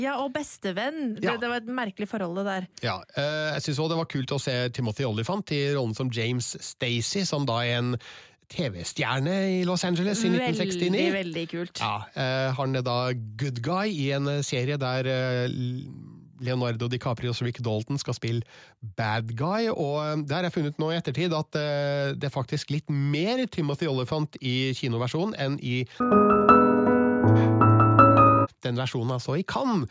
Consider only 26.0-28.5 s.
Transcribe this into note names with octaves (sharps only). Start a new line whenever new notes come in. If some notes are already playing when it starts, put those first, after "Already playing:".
Already playing: B3 D#6
G#3 D#6
E6
B3 E6
B3
A2
A2 E6
E6
C#4 E6
D#6